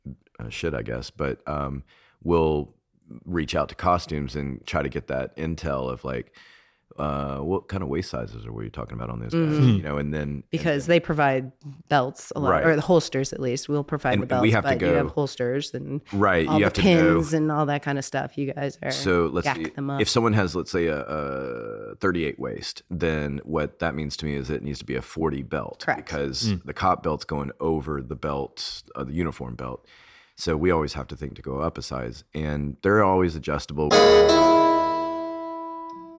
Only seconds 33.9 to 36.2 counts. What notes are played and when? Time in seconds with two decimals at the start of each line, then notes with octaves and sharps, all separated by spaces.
33.91 D#2 G#4 F5 F#5 B5
34.29 E4